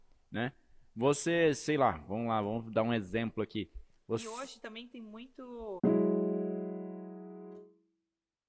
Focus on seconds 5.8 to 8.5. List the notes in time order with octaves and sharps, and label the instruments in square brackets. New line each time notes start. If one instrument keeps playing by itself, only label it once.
[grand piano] F#3 G#3 E4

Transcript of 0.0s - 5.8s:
né? Você, sei lá, vamos lá, vamos dar um exemplo aqui. Você... E hoje também tem muito,